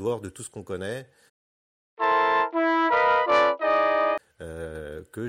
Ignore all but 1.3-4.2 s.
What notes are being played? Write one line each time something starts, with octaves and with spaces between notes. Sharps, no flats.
E4 A4 A#4 C5 A5 C6
E4
A#4 B4 D#5 F5 B5
C#4 F4 A4 B4 D5
D#4 E4 G#4 D5 D#5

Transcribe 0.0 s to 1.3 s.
dehors de tout ce qu'on connaît.